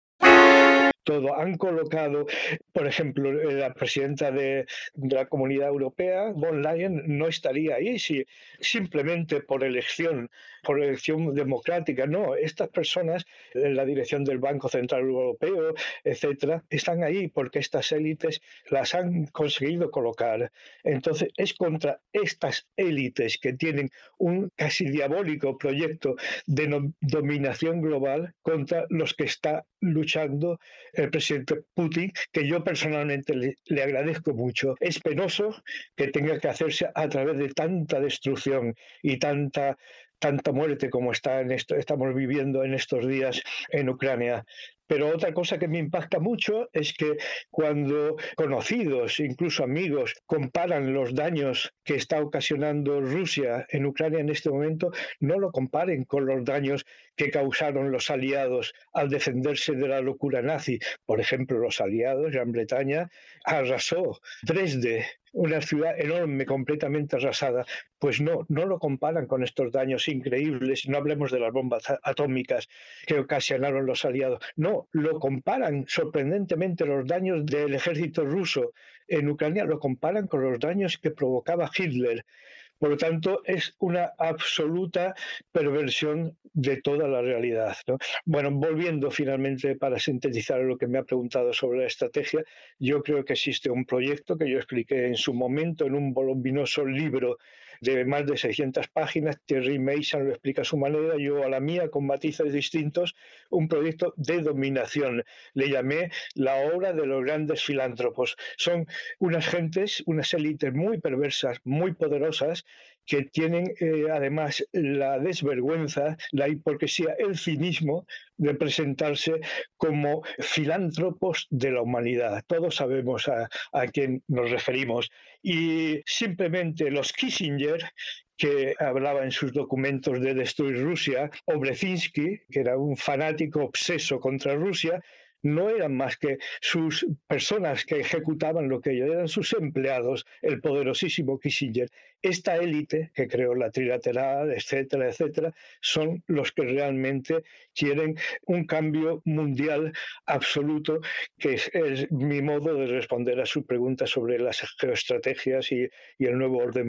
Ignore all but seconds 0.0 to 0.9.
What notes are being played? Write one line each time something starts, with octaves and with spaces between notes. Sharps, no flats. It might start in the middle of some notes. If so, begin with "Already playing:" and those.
C#4 F4 F#4 G#4 A4 E5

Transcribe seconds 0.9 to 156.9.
todo. Han colocado, por ejemplo, la presidenta de, la Comunidad Europea, von Leyen, no estaría ahí si simplemente por elección, por elección democrática. No, estas personas en la dirección del Banco Central Europeo, etcétera, están ahí porque estas élites las han conseguido colocar. Entonces, es contra estas élites que tienen un casi diabólico proyecto de dominación global contra los que está luchando el presidente Putin, que yo personalmente le, agradezco mucho. Es penoso que tenga que hacerse a través de tanta destrucción y tanta tanta muerte como está en esto, estamos viviendo en estos días en Ucrania. Pero otra cosa que me impacta mucho es que cuando conocidos, incluso amigos, comparan los daños que está ocasionando Rusia en Ucrania en este momento, no lo comparen con los daños que causaron los aliados al defenderse de la locura nazi. Por ejemplo, los aliados, Gran Bretaña, arrasó Dresde una ciudad enorme, completamente arrasada. Pues no, no lo comparan con estos daños increíbles, no hablemos de las bombas atómicas que ocasionaron los aliados, no, lo comparan sorprendentemente los daños del ejército ruso en Ucrania, lo comparan con los daños que provocaba Hitler. Por lo tanto, es una absoluta perversión de toda la realidad. Bueno, volviendo finalmente para sintetizar lo que me ha preguntado sobre la estrategia, yo creo que existe un proyecto que yo expliqué en su momento en un voluminoso libro de más de 600 páginas. Thierry Mason lo explica a su manera, yo a la mía con matices distintos, un proyecto de dominación. Le llamé la obra de los grandes filántropos. Son unas gentes, unas élites muy perversas, muy poderosas, que tienen eh, además la desvergüenza, la hipocresía, el cinismo de presentarse como filántropos de la humanidad. Todos sabemos a, a quién nos referimos. Y simplemente los Kissinger, que hablaba en sus documentos de destruir Rusia, o Brezinski, que era un fanático obseso contra Rusia, no eran más que sus personas que ejecutaban lo que ellos eran sus empleados, el poderosísimo Kissinger. Esta élite que creó la trilateral, etcétera, etcétera, son los que realmente quieren un cambio mundial absoluto, que es, mi modo de responder a su pregunta sobre las geoestrategias y, y el nuevo orden